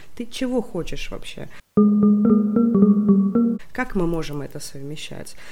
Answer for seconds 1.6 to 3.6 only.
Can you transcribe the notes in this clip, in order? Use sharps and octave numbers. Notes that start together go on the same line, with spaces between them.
G#3
G#3
A#3
G#3
A#3
G3
G#3
G3
A#3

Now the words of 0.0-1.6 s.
Ты чего хочешь вообще?